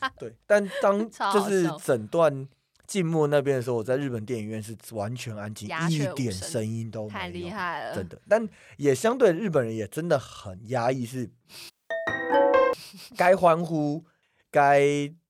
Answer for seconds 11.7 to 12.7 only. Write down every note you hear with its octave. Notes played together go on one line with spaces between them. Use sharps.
E5
E3 C4 A#6
B3 C#4 D#4 F#4 A4 C#5
C5